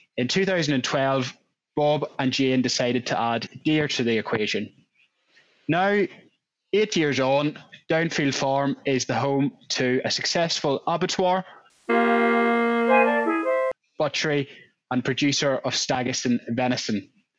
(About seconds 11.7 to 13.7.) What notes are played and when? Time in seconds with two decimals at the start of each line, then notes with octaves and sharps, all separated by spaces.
11.89 A#3 F4 G4
12.89 C5 E5 G#5
13.06 D5 A5
13.26 E4 G#4
13.45 C5 E5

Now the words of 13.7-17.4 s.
butchery, and producer of Stagison venison,